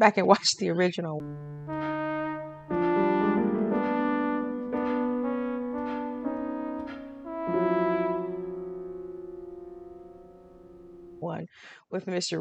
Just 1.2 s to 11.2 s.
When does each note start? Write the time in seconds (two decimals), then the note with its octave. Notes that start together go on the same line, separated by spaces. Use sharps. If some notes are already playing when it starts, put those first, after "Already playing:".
Already playing: D3
1.69 D#4
2.70 F3 D4
2.96 G3
3.21 G#3
3.37 A#3
3.55 A3
3.71 B3 D4
4.73 B3 D4
5.24 C#4
5.73 D4
6.24 C#4 D#4
7.26 E4
7.47 F3
7.54 F#3